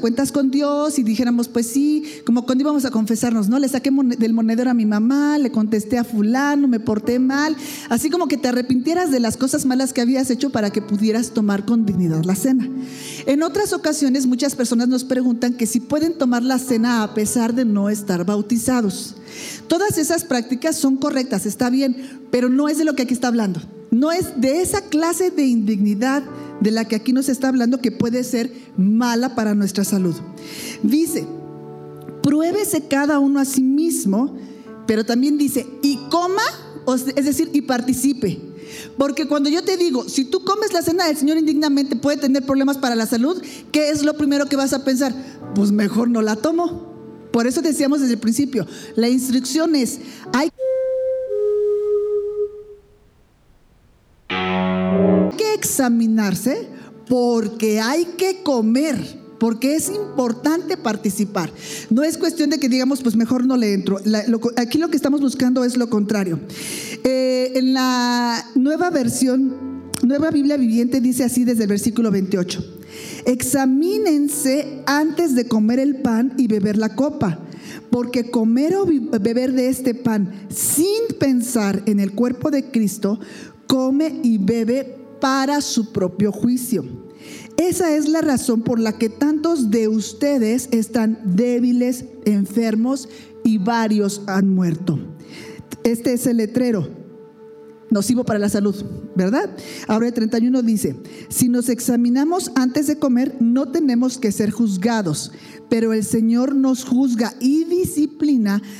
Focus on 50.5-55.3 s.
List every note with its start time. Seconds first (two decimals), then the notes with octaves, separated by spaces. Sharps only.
50.59 C5
51.29 G#4
54.31 F#2
54.90 G#2 G3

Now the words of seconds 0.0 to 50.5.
cuentas con Dios y dijéramos, pues sí, como cuando íbamos a confesarnos, ¿no? Le saqué del monedero a mi mamá, le contesté a fulano, me porté mal, así como que te arrepintieras de las cosas malas que habías hecho para que pudieras tomar con dignidad la cena. En otras ocasiones muchas personas nos preguntan que si pueden tomar la cena a pesar de no estar bautizados. Todas esas prácticas son correctas, está bien, pero no es de lo que aquí está hablando. No es de esa clase de indignidad de la que aquí nos está hablando que puede ser mala para nuestra salud. Dice, pruébese cada uno a sí mismo, pero también dice, y coma, es decir, y participe. Porque cuando yo te digo, si tú comes la cena del Señor indignamente puede tener problemas para la salud, ¿qué es lo primero que vas a pensar? Pues mejor no la tomo. Por eso decíamos desde el principio, la instrucción es, hay